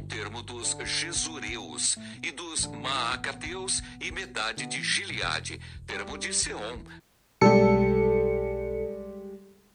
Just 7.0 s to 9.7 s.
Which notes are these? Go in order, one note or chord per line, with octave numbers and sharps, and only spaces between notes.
B1 G3 G#3 G4 A4 C#7